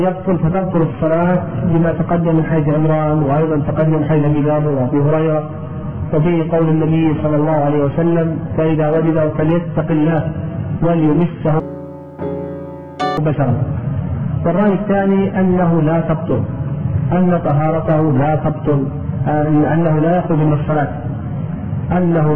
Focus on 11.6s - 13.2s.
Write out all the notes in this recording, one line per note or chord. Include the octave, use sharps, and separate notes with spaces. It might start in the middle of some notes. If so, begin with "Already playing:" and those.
Already playing: F2 D3 F#3 C#4 G#4
F2 D3 F#3 C#4 G#4
D3 F#3 C#4 G#4 D5 F#5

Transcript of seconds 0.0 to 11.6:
يبطل فتبطل الصلاة لما تقدم من حيث عمران وأيضا تقدم من حيث أبي وأبي هريرة. وفيه قول النبي صلى الله عليه وسلم فإذا وجده فليتق الله وليمسه